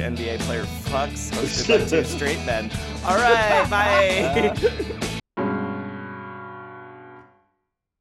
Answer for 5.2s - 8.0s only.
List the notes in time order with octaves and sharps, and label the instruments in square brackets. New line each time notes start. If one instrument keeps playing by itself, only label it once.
[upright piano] G2 B2 G#3 C#4